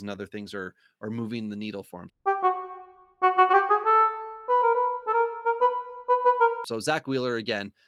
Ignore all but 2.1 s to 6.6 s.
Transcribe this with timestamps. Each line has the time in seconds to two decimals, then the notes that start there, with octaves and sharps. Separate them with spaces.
2.27 G4
2.43 F#4
3.23 F#4
3.38 F#4
3.50 F#4
3.54 G4
3.70 G#4
3.86 A4
4.49 B4
4.63 A#4
4.75 B4
5.07 A4
5.13 A#4
5.46 A#4
5.61 B4
6.09 B4
6.25 B4
6.41 A#4